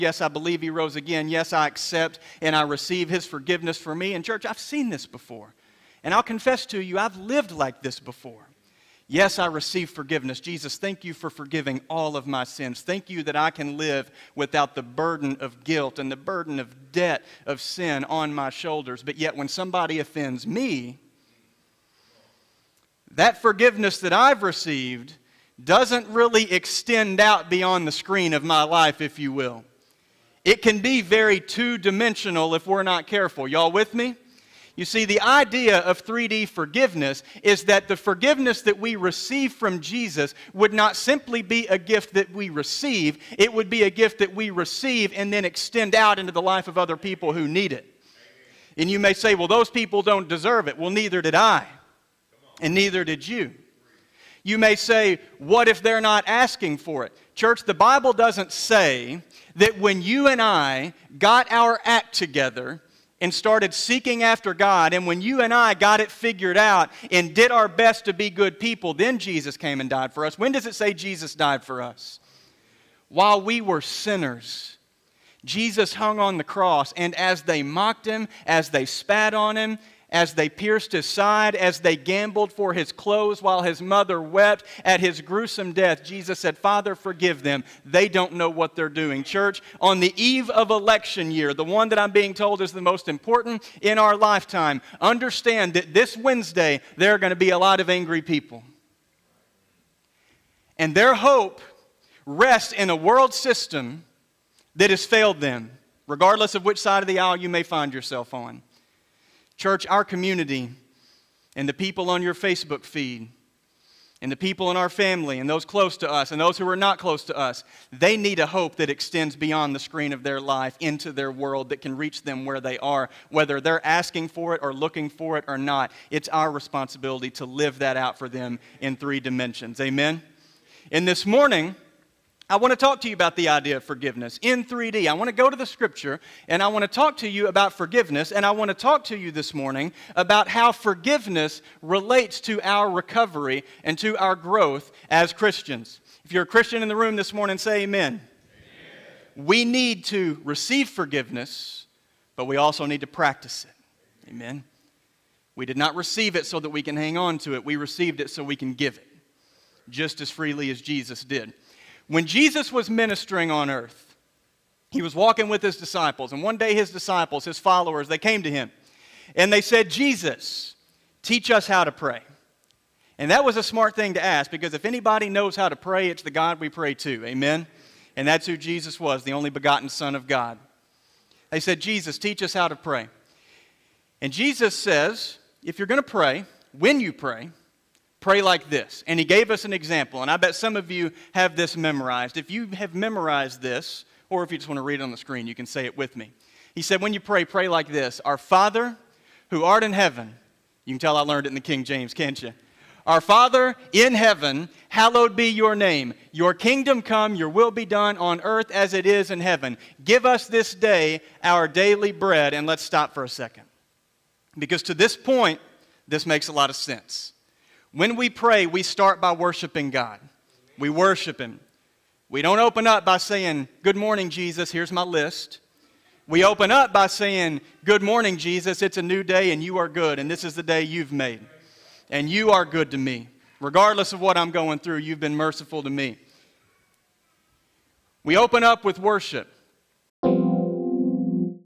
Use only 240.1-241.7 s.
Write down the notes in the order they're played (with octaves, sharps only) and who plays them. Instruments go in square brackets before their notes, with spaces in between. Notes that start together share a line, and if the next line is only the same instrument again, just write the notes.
[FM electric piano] F3 G3 B3 C4 F4